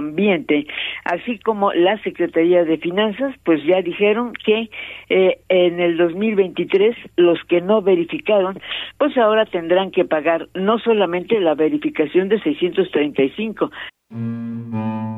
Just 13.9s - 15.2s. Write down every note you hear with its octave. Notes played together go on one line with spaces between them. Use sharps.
A#2
A2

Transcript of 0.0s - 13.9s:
Ambiente, así como la Secretaría de Finanzas, pues ya dijeron que eh, en el 2023 los que no verificaron, pues ahora tendrán que pagar no solamente la verificación de 635,